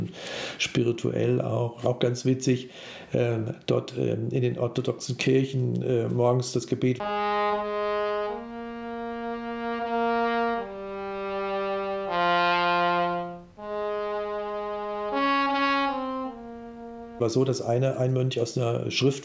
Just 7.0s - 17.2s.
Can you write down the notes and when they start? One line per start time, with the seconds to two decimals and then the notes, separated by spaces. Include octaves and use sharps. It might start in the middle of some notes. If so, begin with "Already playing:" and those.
Already playing: G#3
7.53 G#3
8.29 A#3
9.81 A#3
10.57 G3
12.08 F3
13.59 G#3
15.12 C#4
15.49 C#4
15.88 C4
16.26 A#3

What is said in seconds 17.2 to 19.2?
war so, dass eine, ein Mönch aus einer Schrift